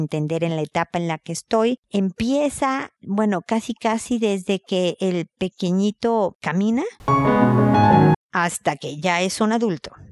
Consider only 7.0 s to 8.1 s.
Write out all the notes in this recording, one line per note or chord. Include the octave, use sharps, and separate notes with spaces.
C#3 C#6
G#3 B3
B2
G#3 C#4
G#2 G#5
A5
D#3 F#3 C#4 G#5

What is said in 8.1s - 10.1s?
hasta que ya es un adulto.